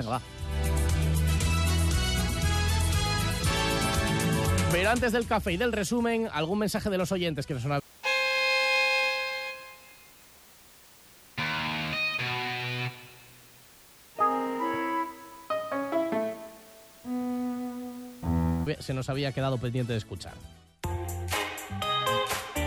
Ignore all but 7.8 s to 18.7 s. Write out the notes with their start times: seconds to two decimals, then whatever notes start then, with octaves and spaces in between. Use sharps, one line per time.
8.04 C5 G#5
11.38 D#2
11.93 D#5
12.20 B2
14.19 C4 G#4 A#4 D#5
14.59 E4 C#5 B5
15.50 D#5
15.72 C#4
15.92 E4
16.12 A3
17.06 B3
18.22 E2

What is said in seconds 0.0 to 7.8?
venga, va. Pero antes del café y del resumen, algún mensaje de los oyentes que nos